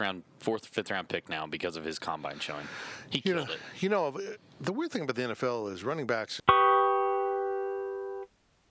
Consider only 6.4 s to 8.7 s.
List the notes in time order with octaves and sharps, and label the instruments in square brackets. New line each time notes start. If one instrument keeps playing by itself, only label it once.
[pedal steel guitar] G4 B4 C#6 D#6